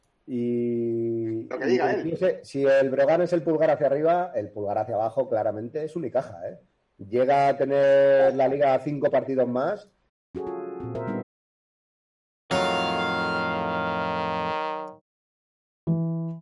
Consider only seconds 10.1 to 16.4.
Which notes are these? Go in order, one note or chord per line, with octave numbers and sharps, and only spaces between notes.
C#4 F#4 G#4 A4
F4
A#2 C4
A#4 C5 E5
G3 B3 D4 D#4
F2 A2 D#3 F#3 F4 F5
E3